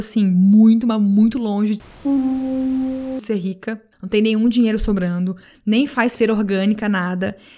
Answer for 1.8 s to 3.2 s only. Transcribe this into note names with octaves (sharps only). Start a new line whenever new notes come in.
C#4
C4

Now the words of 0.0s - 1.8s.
assim, muito, mas muito longe de